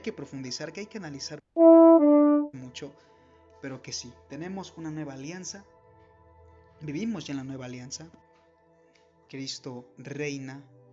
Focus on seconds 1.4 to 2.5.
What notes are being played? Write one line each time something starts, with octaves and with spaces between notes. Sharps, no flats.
E4
D4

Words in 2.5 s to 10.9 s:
mucho, pero que sí, tenemos una nueva alianza, vivimos ya en la nueva alianza, Cristo reina,